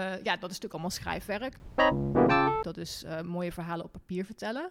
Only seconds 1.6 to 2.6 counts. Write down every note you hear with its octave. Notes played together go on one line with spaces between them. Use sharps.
C4 D#4 C#5 D#5 A#5 B5
C#2
B2 D3 E3 G3 A#3 B3
C#3 F4 G5 A5 D6 E6
A4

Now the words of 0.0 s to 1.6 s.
ja, dat is natuurlijk allemaal schrijfwerk.